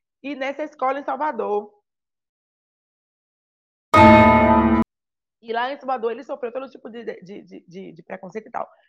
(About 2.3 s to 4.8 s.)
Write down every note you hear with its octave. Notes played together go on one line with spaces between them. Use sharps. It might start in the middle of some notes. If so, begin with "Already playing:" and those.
D#1 A2 D#4 A5 D#6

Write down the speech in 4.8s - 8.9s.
E lá em Salvador ele sofreu todo tipo de, de, de, de preconceito e tal.